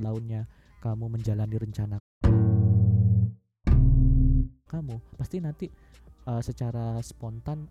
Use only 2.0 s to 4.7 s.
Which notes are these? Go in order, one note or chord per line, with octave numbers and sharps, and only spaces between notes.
F#2 A2
D1 C3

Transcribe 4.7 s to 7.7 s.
kamu pasti nanti uh, secara spontan